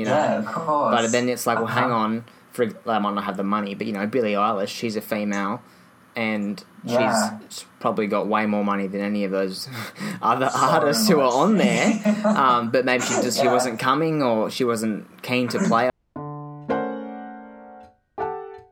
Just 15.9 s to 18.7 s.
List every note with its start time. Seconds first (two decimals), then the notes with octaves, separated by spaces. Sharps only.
16.16 D3
16.68 A3 C#4 A#4 C5 D5 F#5
18.18 G4 A4 F#5 A5